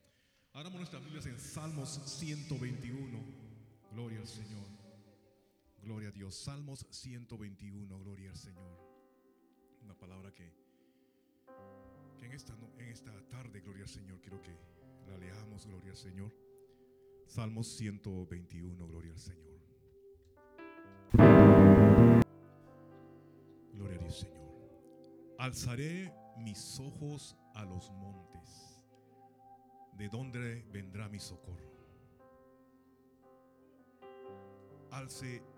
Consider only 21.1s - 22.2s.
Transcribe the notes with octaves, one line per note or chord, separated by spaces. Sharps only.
A#2
E2 A2 C3 D#3 G3
G#2
G2
G#2
A#2